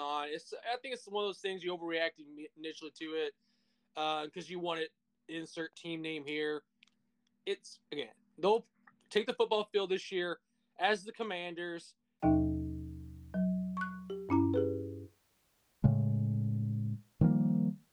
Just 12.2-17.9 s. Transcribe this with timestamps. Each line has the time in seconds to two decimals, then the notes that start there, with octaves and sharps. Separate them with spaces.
12.22 D#2 B2 F3 D#4 G5
13.34 F#3
13.77 C#6 F#6
14.10 G4
14.29 G2 C#4 E4 A#5
14.54 G4 G#4 B4
15.84 A2 C#3 G#3
17.21 D#3 F3 G3 A#3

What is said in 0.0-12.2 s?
on. It's I think it's one of those things you overreact initially to it because uh, you want it insert team name here. It's again they'll take the football field this year as the Commanders,